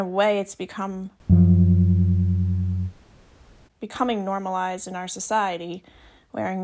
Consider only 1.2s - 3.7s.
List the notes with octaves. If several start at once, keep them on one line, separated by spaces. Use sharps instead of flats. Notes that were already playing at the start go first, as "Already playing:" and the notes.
F#2 F3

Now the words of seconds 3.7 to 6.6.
becoming normalized in our society wearing